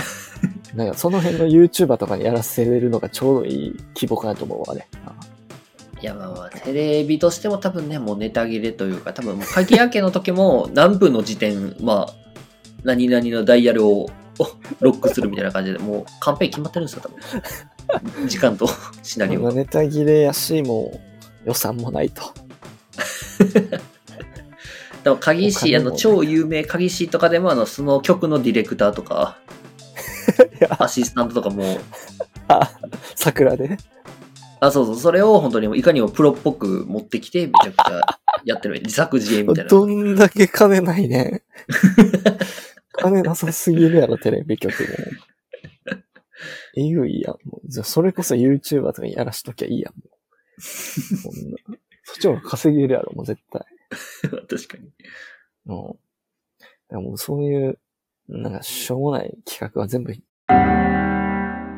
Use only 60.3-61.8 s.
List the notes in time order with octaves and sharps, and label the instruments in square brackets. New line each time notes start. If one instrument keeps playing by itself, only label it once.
[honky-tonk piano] D#2 C3 [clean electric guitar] G3 [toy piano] F#5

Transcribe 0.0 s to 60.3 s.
なんかその辺の YouTuber とかにやらせれるのがちょうどいい規模かなと思うわ、あれ。いやまあまあ、テレビとしても多分ね、もうネタ切れというか、多分もう鍵開けの時も何分の時点、まあ、何々のダイヤルをおロックするみたいな感じで、もう完璧決まってるんですよ、多分。時間とシナリオネタ切れやし、もう予算もないと。でも鍵師、あの、超有名鍵師とかでも、あの、その曲のディレクターとか、アシスタントとかも、あ、桜で？あ、そうそう、それを本当にいかにもプロっぽく持ってきて、めちゃくちゃやってる。自作自演みたいな。どんだけ金ないね。金なさすぎるやろ、テレビ局も。えぐいやん。もうじゃあそれこそ YouTuber とかにやらしときゃいいやん。もうそんなそっちの方が稼げるやろ、もう絶対。確かに。もう。でもそういう、なんかしょうもない企画は全部